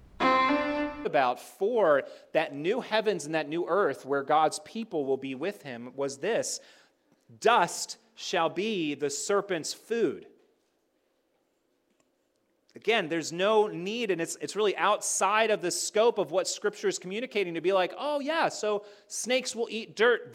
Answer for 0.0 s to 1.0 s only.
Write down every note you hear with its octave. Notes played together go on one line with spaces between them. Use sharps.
C4
D4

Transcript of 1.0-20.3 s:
about for that new heavens and that new earth where God's people will be with him was this dust shall be the serpent's food. Again, there's no need, and it's, it's really outside of the scope of what Scripture is communicating to be like, oh, yeah, so snakes will eat dirt